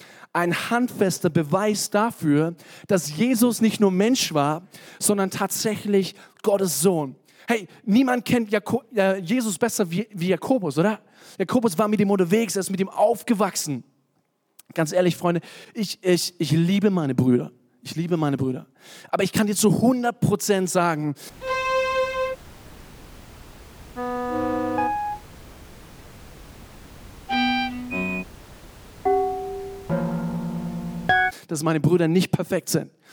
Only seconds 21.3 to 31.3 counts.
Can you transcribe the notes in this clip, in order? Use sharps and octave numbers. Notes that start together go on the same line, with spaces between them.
C5
B3
G#2
G#5
B3 G5
F#2 D#7
C#4 G4 F#5
E3 F3 A#3 F4 C5 C#5
F#5 G#6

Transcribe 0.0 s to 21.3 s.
ein handfester Beweis dafür, dass Jesus nicht nur Mensch war, sondern tatsächlich Gottes Sohn. Hey, niemand kennt Jako äh, Jesus besser wie, wie Jakobus, oder? Jakobus war mit ihm unterwegs, er ist mit ihm aufgewachsen. Ganz ehrlich, Freunde, ich, ich, ich liebe meine Brüder. Ich liebe meine Brüder. Aber ich kann dir zu 100% sagen,